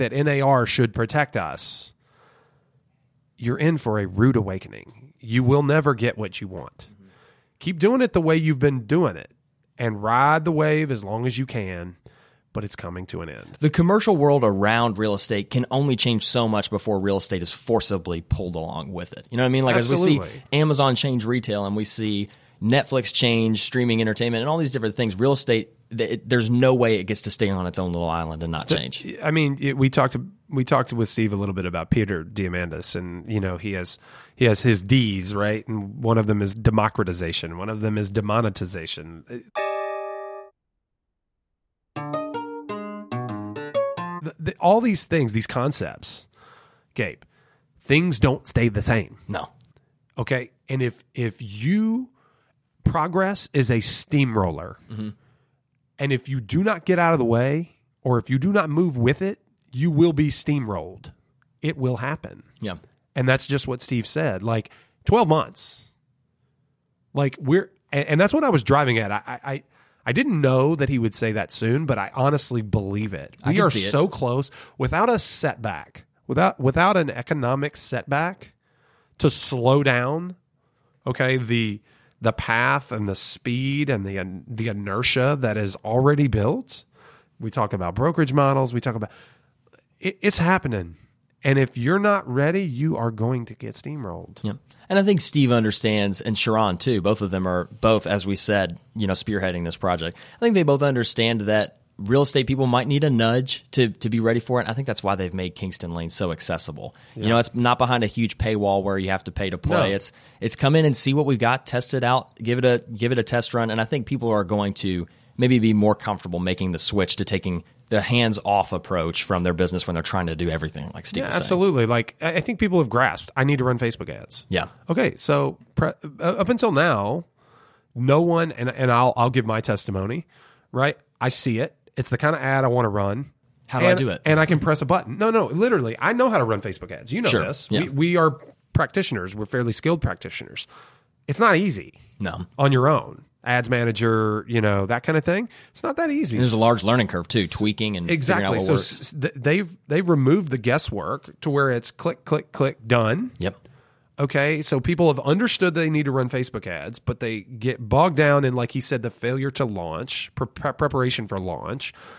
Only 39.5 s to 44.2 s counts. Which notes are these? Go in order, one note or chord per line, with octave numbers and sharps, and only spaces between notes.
G4 D5 D#5 G#5 D6
D3
D#5
A#4
G#3
B2
G#2
D3
C#5
F3